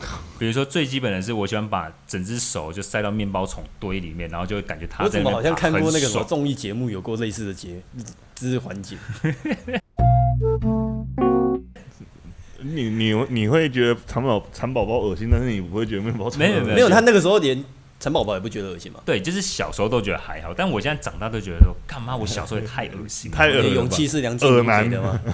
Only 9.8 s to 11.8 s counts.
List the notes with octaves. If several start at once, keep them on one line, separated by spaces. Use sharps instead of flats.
B1 B2 F5
A4
C3 A3
A#3 C4 F#4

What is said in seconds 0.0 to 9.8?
比如说最基本的是我喜欢把整只手就塞到面包虫堆里面，然后就会感觉它。我怎么好像看过那个什么综艺节目有过类似的节，这是环节。